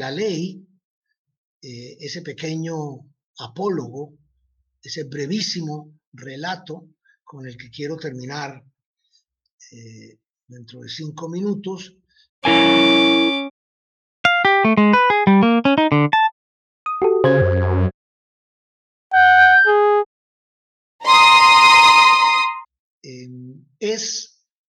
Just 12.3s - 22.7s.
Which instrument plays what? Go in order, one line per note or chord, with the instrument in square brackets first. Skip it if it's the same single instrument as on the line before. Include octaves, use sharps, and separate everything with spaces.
[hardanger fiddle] C#4 D6 [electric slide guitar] E4 A#4 G#5
[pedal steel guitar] F5
G4
A3
G#3
B4
G#4
G3
A#3
C#4
D#4
D3
A5
[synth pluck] D#6
F#4 G4 A4
[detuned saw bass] C#3 [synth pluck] C5 G#6
[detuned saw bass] F#2
[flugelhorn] F#5 [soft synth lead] G6
[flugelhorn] G#4
[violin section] A#5 C6 D#6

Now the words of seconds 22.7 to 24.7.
em, es,